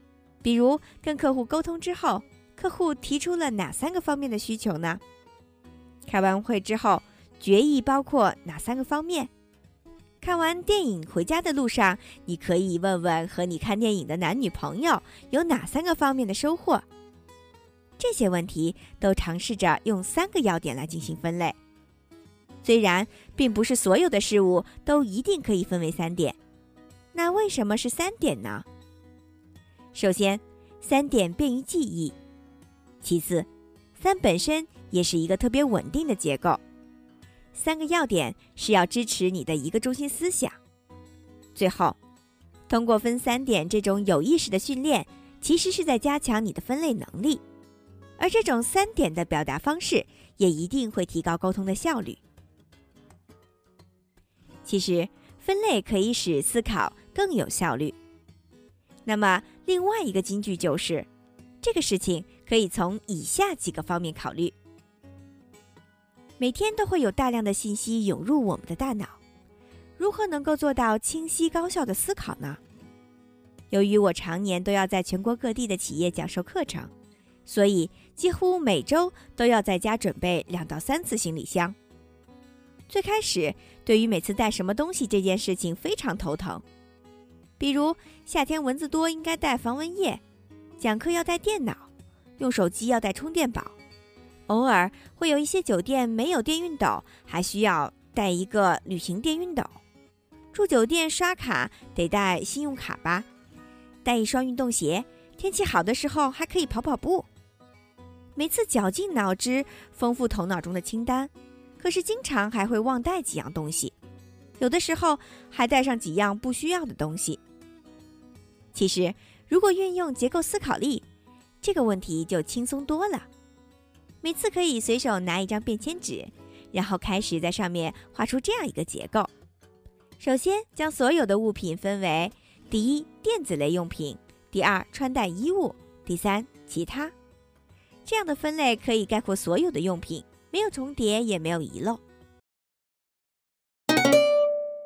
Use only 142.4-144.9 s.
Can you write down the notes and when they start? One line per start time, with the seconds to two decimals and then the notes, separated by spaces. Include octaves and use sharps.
143.89 D#4
143.97 F#5
144.05 C#4
144.12 D5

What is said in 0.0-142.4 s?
比如跟客户沟通之后，客户提出了哪三个方面的需求呢？开完会之后。决议包括哪三个方面？看完电影回家的路上，你可以问问和你看电影的男女朋友有哪三个方面的收获。这些问题都尝试着用三个要点来进行分类。虽然并不是所有的事物都一定可以分为三点，那为什么是三点呢？首先，三点便于记忆；其次，三本身也是一个特别稳定的结构。三个要点是要支持你的一个中心思想。最后，通过分三点这种有意识的训练，其实是在加强你的分类能力，而这种三点的表达方式也一定会提高沟通的效率。其实，分类可以使思考更有效率。那么，另外一个金句就是，这个事情可以从以下几个方面考虑。每天都会有大量的信息涌入我们的大脑，如何能够做到清晰高效的思考呢？由于我常年都要在全国各地的企业讲授课程，所以几乎每周都要在家准备两到三次行李箱。最开始，对于每次带什么东西这件事情非常头疼，比如夏天蚊子多，应该带防蚊液；讲课要带电脑，用手机要带充电宝。偶尔会有一些酒店没有电熨斗，还需要带一个旅行电熨斗。住酒店刷卡得带信用卡吧，带一双运动鞋，天气好的时候还可以跑跑步。每次绞尽脑汁丰富头脑中的清单，可是经常还会忘带几样东西，有的时候还带上几样不需要的东西。其实，如果运用结构思考力，这个问题就轻松多了。每次可以随手拿一张便签纸，然后开始在上面画出这样一个结构。首先将所有的物品分为：第一，电子类用品；第二穿戴衣物，第三其他。这样的分类可以概括所有的用品，没有重叠，也没有遗漏。